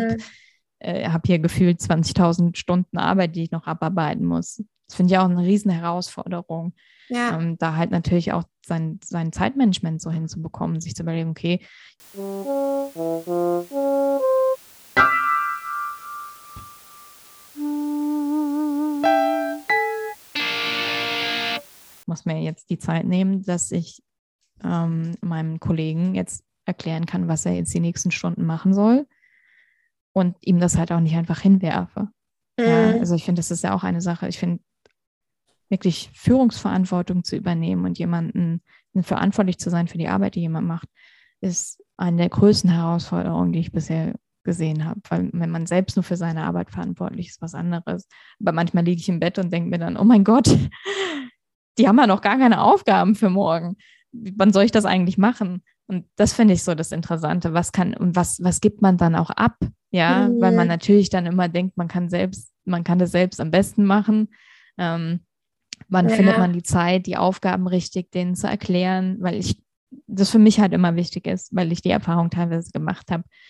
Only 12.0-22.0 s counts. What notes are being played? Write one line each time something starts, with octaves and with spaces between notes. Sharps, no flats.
G3
C#4
E3
F3
C#4
C5
D6 E6 F6 G6 B6
D4
E5 G5
A4 G#5 B6
A#3 D4